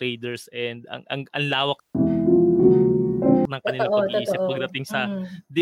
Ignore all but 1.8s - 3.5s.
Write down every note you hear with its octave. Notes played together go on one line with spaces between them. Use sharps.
E2 C3 E3 G#3 E4
F3 F4
D#2 C#3 F3 F#3 G#3 F#4
D3 F3 G#3 C4 C5